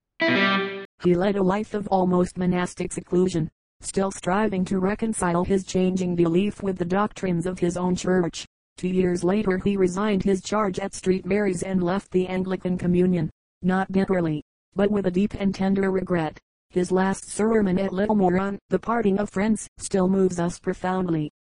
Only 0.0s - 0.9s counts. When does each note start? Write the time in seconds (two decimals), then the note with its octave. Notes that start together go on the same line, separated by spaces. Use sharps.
0.22 E4
0.28 B2
0.35 G3